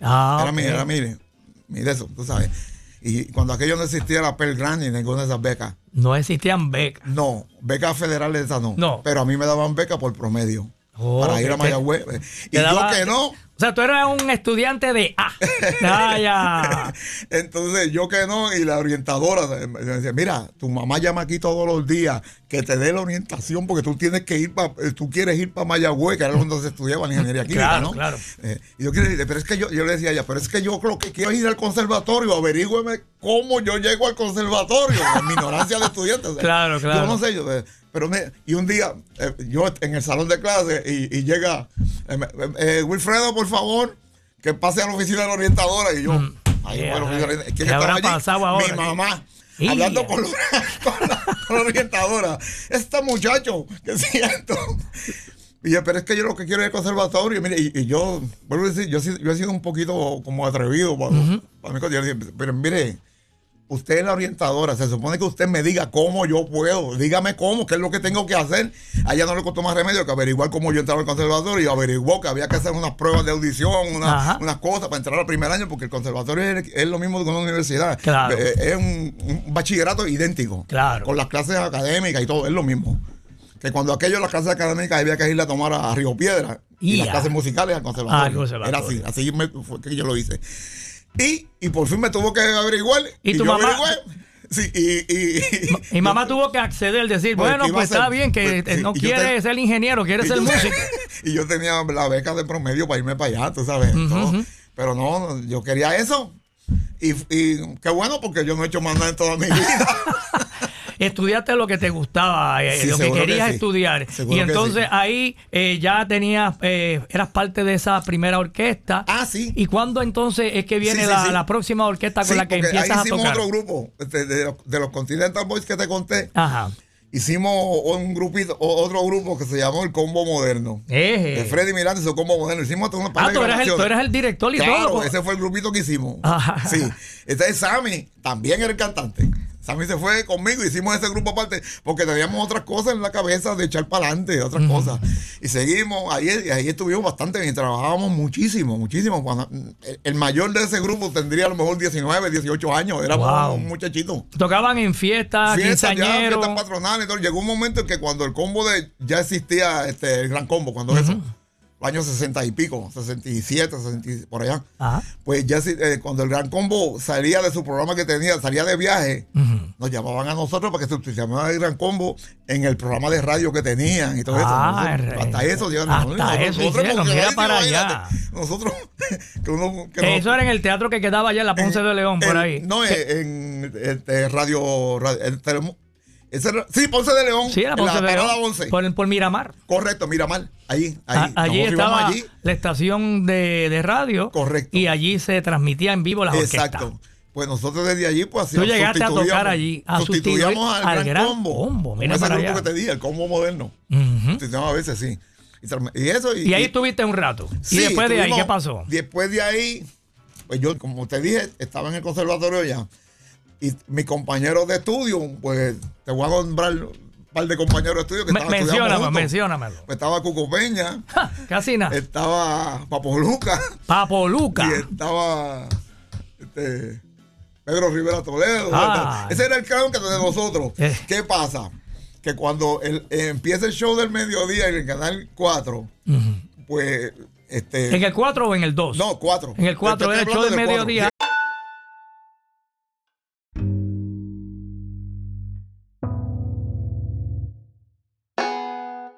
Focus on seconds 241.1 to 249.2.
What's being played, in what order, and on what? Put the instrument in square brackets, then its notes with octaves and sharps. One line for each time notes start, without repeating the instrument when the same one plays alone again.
[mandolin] A5 F#6
[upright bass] G1 D#4
[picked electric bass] C#2 F#2 A2 B3
[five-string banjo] B3 G#4